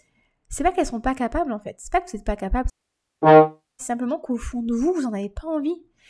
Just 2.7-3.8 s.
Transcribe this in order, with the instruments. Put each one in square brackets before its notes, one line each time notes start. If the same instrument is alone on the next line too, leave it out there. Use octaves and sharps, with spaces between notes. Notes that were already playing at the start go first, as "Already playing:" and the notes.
[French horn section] D#3